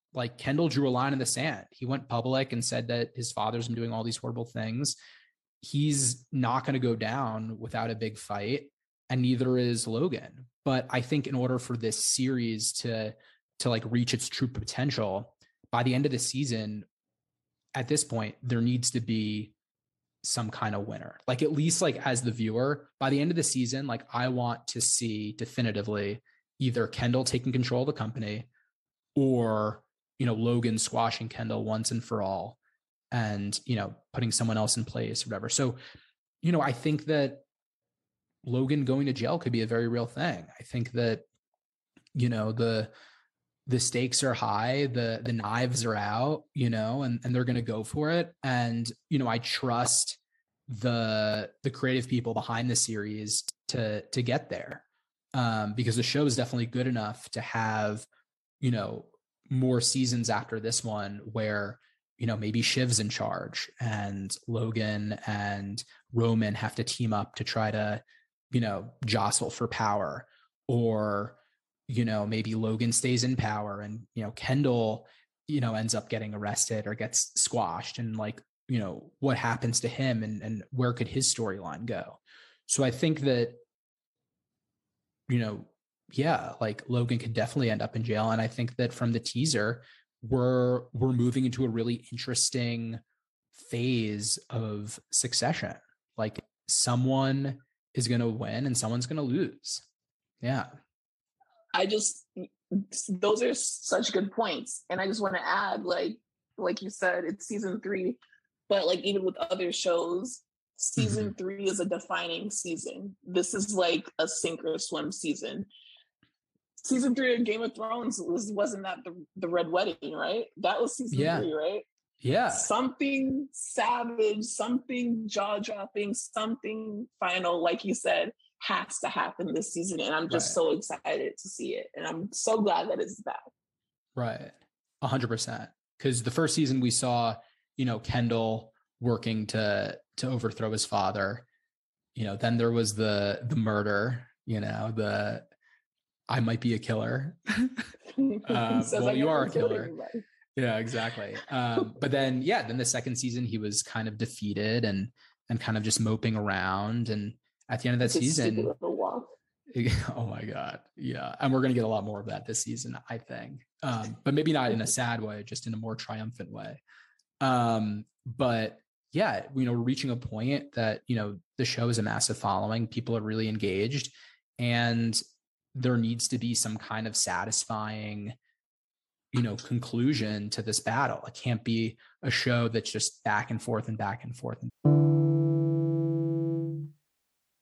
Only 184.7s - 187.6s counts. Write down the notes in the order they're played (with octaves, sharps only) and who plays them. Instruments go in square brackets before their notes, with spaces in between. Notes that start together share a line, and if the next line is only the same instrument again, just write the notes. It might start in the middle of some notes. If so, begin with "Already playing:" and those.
[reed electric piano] D3 [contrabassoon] E3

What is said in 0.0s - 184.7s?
like Kendall drew a line in the sand. He went public and said that his father's been doing all these horrible things. He's not going to go down without a big fight, and neither is Logan. But I think in order for this series to to like reach its true potential, by the end of the season, at this point, there needs to be some kind of winner. Like at least like as the viewer, by the end of the season, like I want to see definitively either Kendall taking control of the company or you know Logan squashing Kendall once and for all and you know putting someone else in place or whatever. So you know I think that Logan going to jail could be a very real thing. I think that you know the the stakes are high, the the knives are out, you know, and and they're going to go for it and you know I trust the the creative people behind the series to to get there. Um, because the show is definitely good enough to have you know, more seasons after this one where, you know, maybe Shiv's in charge and Logan and Roman have to team up to try to, you know, jostle for power. Or, you know, maybe Logan stays in power and, you know, Kendall, you know, ends up getting arrested or gets squashed and like, you know, what happens to him and, and where could his storyline go? So I think that, you know, yeah, like Logan could definitely end up in jail. And I think that from the teaser, we're we're moving into a really interesting phase of succession. Like someone is going to win and someone's going to lose. Yeah. I just those are such good points, and I just want to add, like like you said, it's season three, but like even with other shows, season mm-hmm. three is a defining season. This is like a sink or swim season season three of Game of Thrones was wasn't that the, the Red Wedding, right? That was season yeah. three, right? Yeah. Something savage, something jaw dropping, something final, like you said, has to happen this season. And I'm just right. so excited to see it. And I'm so glad that it's back. Right. A hundred percent. Cause the first season we saw, you know, Kendall working to to overthrow his father. You know, then there was the the murder, you know, the I might be a killer. uh, well, you are a killer. Yeah, exactly. Um, but then, yeah, then the second season, he was kind of defeated and and kind of just moping around. And at the end of that season, oh my god, yeah, and we're gonna get a lot more of that this season, I think. Um, but maybe not in a sad way, just in a more triumphant way. Um, but yeah, you know, we're reaching a point that you know the show is a massive following. People are really engaged, and there needs to be some kind of satisfying you know conclusion to this battle. It can't be a show that's just back and forth and back and forth and